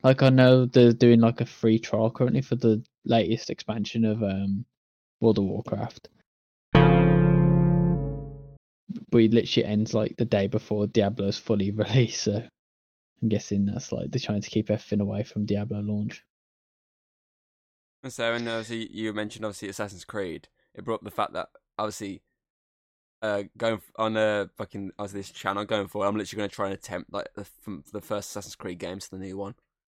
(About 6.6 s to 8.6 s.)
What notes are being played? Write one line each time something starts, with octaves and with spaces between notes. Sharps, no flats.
G#1 C#3 F3 A4